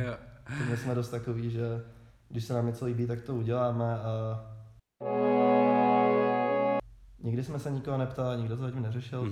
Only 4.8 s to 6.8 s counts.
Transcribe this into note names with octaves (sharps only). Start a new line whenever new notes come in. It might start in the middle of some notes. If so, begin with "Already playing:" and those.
B2 G#3 B3 G#4 C#5
B2 G#3 C#4